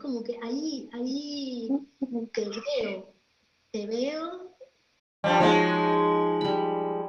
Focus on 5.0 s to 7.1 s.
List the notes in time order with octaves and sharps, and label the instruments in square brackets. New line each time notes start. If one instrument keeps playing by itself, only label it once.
[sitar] G2 F3 G3
[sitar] F3 G#3 [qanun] D#4 F#4 C#5
[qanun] G3 B5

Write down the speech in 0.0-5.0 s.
Como que ahí, ahí te veo, te veo